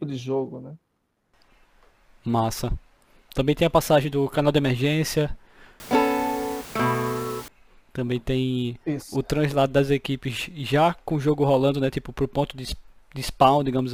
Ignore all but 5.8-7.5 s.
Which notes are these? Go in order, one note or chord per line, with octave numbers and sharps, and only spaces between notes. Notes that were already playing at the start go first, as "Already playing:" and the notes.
B3 C#4 A4
B2 A3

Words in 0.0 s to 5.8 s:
de jogo, né? Massa. Também tem a passagem do canal de emergência.